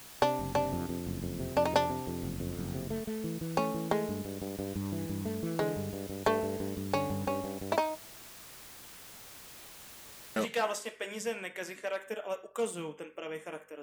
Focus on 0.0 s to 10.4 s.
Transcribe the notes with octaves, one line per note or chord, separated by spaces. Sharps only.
C3 D4
F#1
C3 D4
F2
F2
F#1
F2
C3
F2 D4
D#4
C3 D4
C3
F2
F#1
F2
F#1
C3
A3
A3
E3
E3
A3 C#4
E3
G#3 A3
G2
G2
G2
G2
G2
E3
G2
A3
E3
D3 G#3
G2
G2
G2
G2 A3
G2
G2
G2
D3 C#4
G2
G2 C#4
G2
G2
E4
D#4